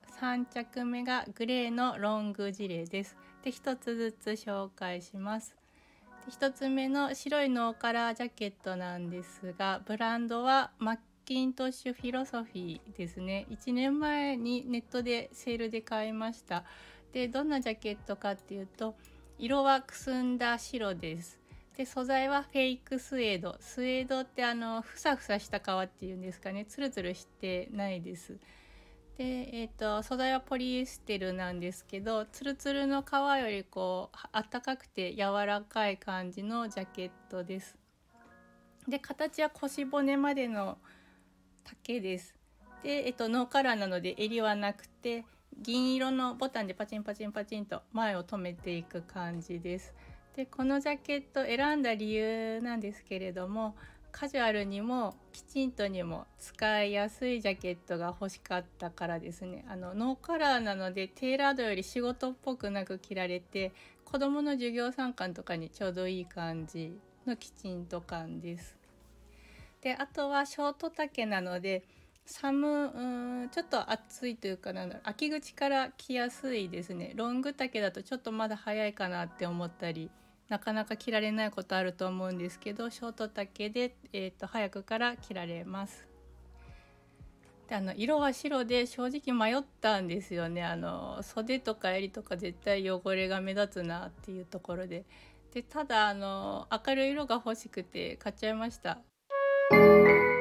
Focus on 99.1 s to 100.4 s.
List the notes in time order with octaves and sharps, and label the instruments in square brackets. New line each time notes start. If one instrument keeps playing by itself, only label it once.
[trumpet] C#5
[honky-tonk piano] E2 G#3 [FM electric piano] G#4 C7 [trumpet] D5
[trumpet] B4 [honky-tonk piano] B6 C#7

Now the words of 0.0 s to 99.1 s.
3着目がグレーのロングジレです。で1つずつ紹介します。で1つ目の白いノーカラージャケットなんですがブランドはマッキントッシュフィロソフィーですね。1年前にネットでセールで買いました。でどんなジャケットかっていうと色はくすんだ白です。で素材はフェイクスエードスエードってあのふさふさした皮っていうんですかねツルツルしてないですで、えーと、素材はポリエステルなんですけどツルツルの皮よりこうあったかくて柔らかい感じのジャケットですで形は腰骨までの丈です。で、えっと、ノーカラーなので襟はなくて、銀色のボタンでパチンパチンパチンと前を留めていく感じです。で、このジャケット選んだ理由なんですけれども、カジュアルにもきちんとにも使いやすいジャケットが欲しかったからですね。あのノーカラーなのでテーラードより仕事っぽくなく着られて子どもの授業参観とかにちょうどいい感じのきちんと感です。であとはショート丈なので寒うんちょっと暑いというかなんだろう秋口から着やすいですね。ロング丈だとちょっとまだ早いかなって思ったりなかなか着られないことあると思うんですけどショート丈で、えーと、早くから着られます。であの色は白で正直迷ったんですよね。あの袖とか襟とか絶対汚れが目立つなっていうところで。でただあの明るい色が欲しくて買っちゃいました。